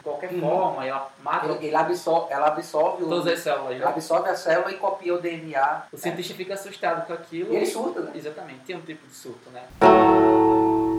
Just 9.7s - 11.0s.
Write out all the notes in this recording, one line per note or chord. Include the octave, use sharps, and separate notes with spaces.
A2 F#3 A3 A5 A#5